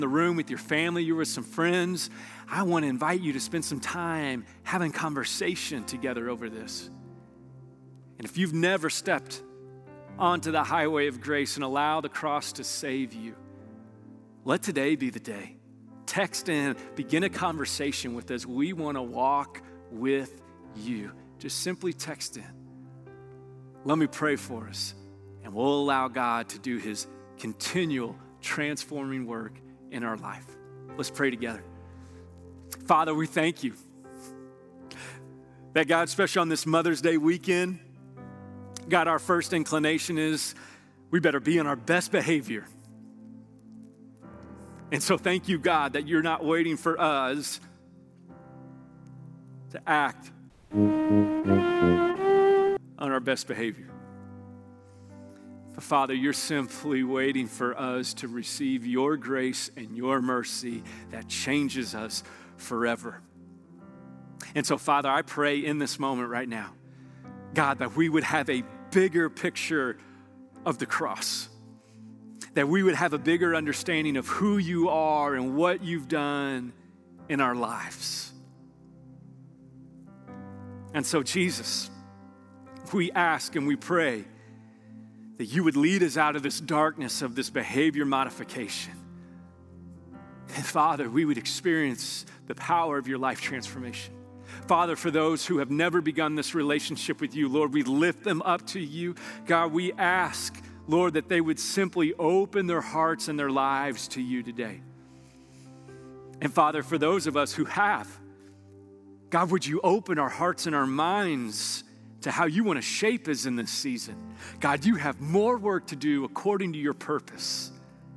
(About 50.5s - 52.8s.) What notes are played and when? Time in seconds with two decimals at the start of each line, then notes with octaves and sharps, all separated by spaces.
50.75 G#2 D#4
51.10 G#2
51.45 G2 F4
51.82 F2
52.17 G4